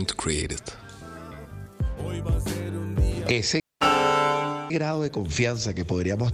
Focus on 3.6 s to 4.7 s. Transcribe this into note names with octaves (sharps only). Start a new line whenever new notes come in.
D3 G3 C4 G#4 E6 F7